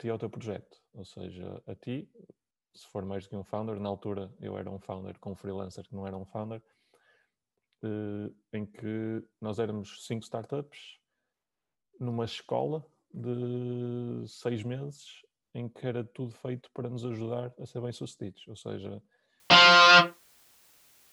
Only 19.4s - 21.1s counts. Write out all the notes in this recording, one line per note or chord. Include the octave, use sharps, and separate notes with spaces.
F3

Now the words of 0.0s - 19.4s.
ti ao teu projeto. Ou seja, a ti, se for mais do que um founder, na altura eu era um founder com um freelancer que não era um founder, uh, em que nós éramos cinco startups numa escola de seis meses em que era tudo feito para nos ajudar a ser bem-sucedidos, ou seja,